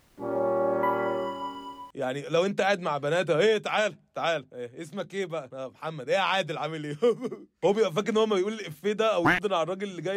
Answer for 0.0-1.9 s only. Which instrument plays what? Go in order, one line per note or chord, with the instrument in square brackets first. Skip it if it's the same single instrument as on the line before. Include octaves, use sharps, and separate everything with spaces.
[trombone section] A#2 G3 C#4
[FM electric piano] B5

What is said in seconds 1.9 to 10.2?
يعني لو أنت قاعد مع بنات إيه تعال تعال إيه اسمك إيه بقى؟ محمد. إيه عادل عامل إيه؟ هو بيبقى فاكر إن هو ما يقول الافيه ده أو يقدر على الراجل اللي جاي